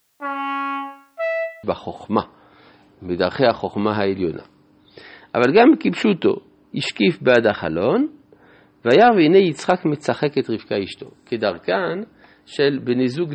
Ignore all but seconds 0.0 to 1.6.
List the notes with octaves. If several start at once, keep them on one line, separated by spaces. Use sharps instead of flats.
C#4
E5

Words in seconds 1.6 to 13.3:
בחוכמה, בדרכי החוכמה העליונה. אבל גם כפשוטו, השקיף בעד החלון, וירא והנה יצחק מצחק את רבקה אשתו, כדרכן של בני זוג